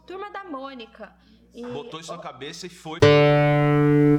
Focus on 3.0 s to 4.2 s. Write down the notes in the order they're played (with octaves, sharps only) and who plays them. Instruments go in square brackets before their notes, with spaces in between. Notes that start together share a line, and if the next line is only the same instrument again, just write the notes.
[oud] D3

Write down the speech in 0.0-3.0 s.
Turma da Mônica. E, Botou isso na cabeça e foi,